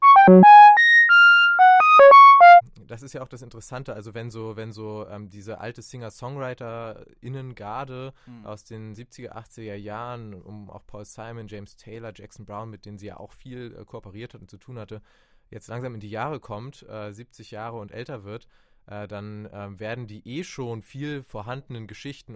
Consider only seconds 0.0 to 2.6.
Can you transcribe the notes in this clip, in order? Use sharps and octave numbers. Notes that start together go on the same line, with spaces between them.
C#6
G5
F#3
G#5
A#6
F6
F#5
D#6
C#5
C#6
F5